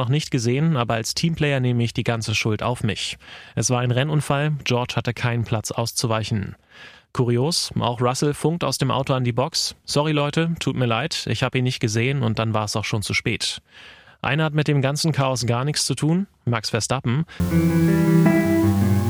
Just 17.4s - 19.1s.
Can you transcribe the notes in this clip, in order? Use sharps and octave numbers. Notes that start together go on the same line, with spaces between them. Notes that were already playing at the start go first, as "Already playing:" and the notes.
Already playing: F2
E3
E3
G3
E3
G3 E4 E5
G2
G2
A#2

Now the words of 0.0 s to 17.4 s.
noch nicht gesehen, aber als Teamplayer nehme ich die ganze Schuld auf mich. Es war ein Rennunfall, George hatte keinen Platz auszuweichen. Kurios, auch Russell funkt aus dem Auto an die Box. Sorry Leute, tut mir leid, ich habe ihn nicht gesehen und dann war es auch schon zu spät. Einer hat mit dem ganzen Chaos gar nichts zu tun, Max Verstappen.